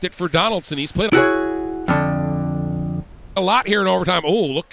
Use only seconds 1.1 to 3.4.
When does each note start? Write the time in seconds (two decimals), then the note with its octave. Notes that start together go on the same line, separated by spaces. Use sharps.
1.13 E4 F#4 G#4 C#5
1.88 F2 D3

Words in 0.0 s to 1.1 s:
it for Donaldson. He's played